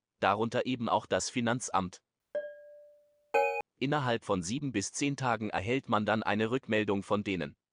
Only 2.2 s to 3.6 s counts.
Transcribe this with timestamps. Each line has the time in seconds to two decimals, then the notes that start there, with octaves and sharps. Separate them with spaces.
2.35 D5
3.34 A#4 C#5 F#5 G#5 D#7